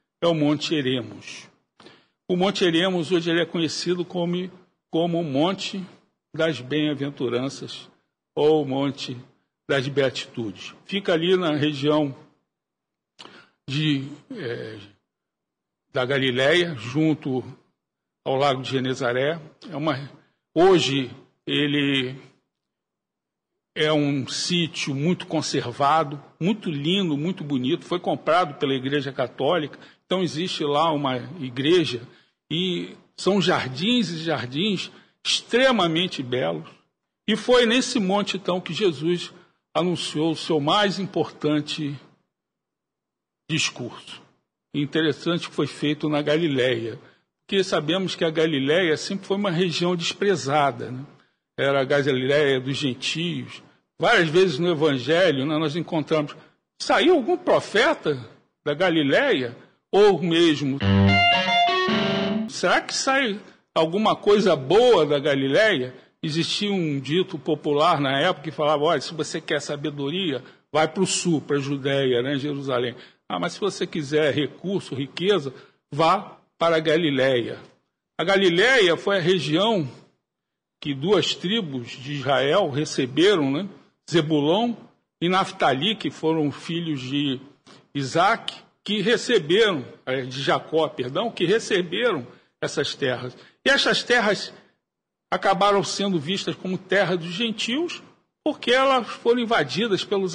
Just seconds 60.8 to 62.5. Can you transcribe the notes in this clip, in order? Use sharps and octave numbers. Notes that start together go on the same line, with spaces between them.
G2
F5
C#5 A#5
F5
F#4
G3 A3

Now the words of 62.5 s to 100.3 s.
será que sai alguma coisa boa da Galiléia? Existia um dito popular na época que falava, olha, se você quer sabedoria, vai para o sul, para a Judéia, né, Jerusalém. Ah, mas se você quiser recurso, riqueza, vá para a Galiléia. A Galiléia foi a região que duas tribos de Israel receberam, né? Zebulão e Naftali, que foram filhos de Isaac, que receberam, eh, de Jacó, perdão, que receberam essas terras. E essas terras acabaram sendo vistas como terra dos gentios, porque elas foram invadidas pelos